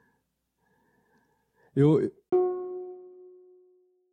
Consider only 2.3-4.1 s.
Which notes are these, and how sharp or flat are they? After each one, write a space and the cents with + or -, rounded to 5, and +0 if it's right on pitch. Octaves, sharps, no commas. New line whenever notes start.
F#4 -30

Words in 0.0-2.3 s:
eu,